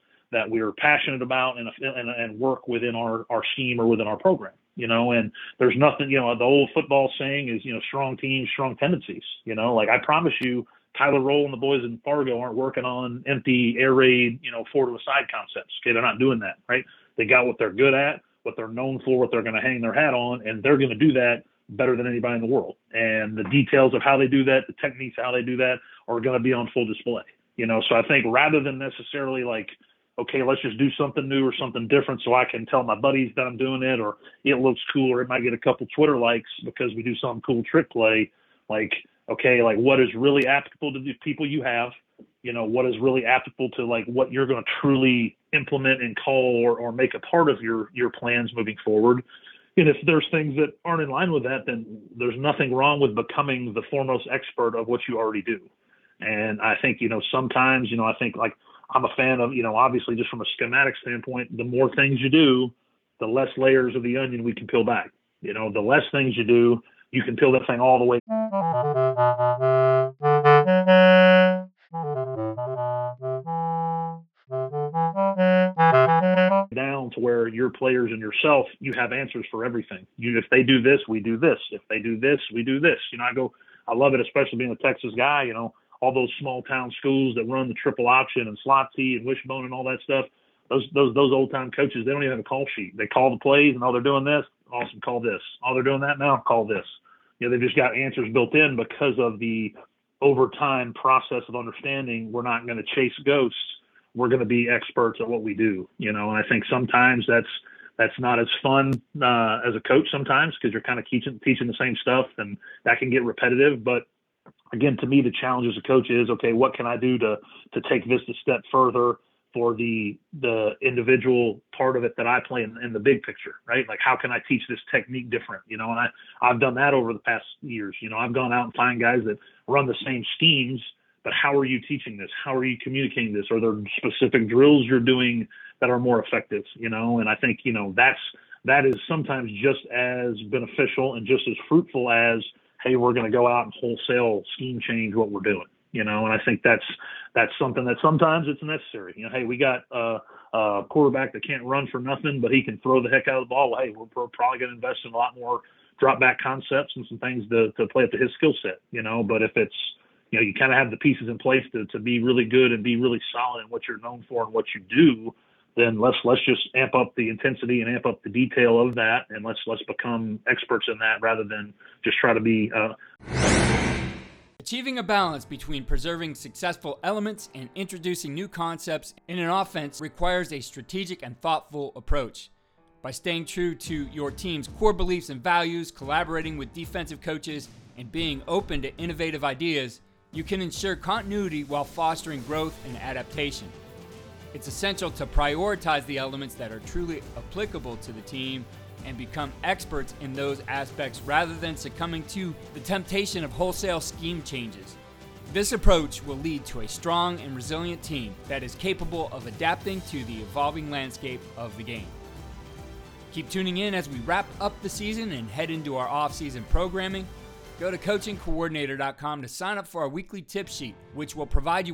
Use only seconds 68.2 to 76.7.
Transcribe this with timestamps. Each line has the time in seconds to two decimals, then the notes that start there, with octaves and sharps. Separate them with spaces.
68.30 A3
68.52 G3
68.62 E3
68.73 B2
68.83 D3
68.94 C3
69.15 B2
69.37 B2
69.58 C3
70.23 D3
70.44 D3
70.65 F#3
70.86 F#3
71.93 E3
72.04 D3
72.15 C3
72.25 C3
72.36 A2
72.57 B2
72.66 C3
72.76 B2
73.22 C3
73.44 E3
74.50 C3
74.71 D3
74.92 E3
75.15 G3
75.36 F#3
75.78 E3
75.92 C3
76.07 E3
76.21 F#3
76.36 F#3
76.50 G3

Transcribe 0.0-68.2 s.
that we're passionate about, and and, and work within our our scheme or within our program you know, and there's nothing, you know, the old football saying is, you know, strong teams, strong tendencies, you know, like I promise you, Tyler Roehl and the boys in Fargo aren't working on empty air raid, you know, four to a side concepts. Okay, they're not doing that, right? They got what they're good at, what they're known for, what they're going to hang their hat on, and they're going to do that better than anybody in the world. And the details of how they do that, the techniques how they do that, are going to be on full display. You know, so I think rather than necessarily like, okay, let's just do something new or something different so I can tell my buddies that I'm doing it, or it looks cool, or it might get a couple Twitter likes because we do some cool trick play. Like okay, like what is really applicable to the people you have, you know, what is really applicable to like what you're going to truly implement and call or, or make a part of your, your plans moving forward. And if there's things that aren't in line with that, then there's nothing wrong with becoming the foremost expert of what you already do. And I think, you know, sometimes, you know, I think like I'm a fan of, you know, obviously just from a schematic standpoint, the more things you do, the less layers of the onion we can peel back. You know, the less things you do, you can peel that thing all the way